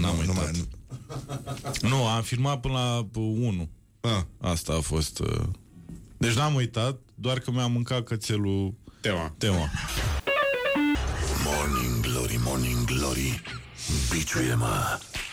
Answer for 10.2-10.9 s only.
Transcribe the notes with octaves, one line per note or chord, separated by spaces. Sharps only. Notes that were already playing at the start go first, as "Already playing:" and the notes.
C#5
D5
C#5
B4
C#5
D4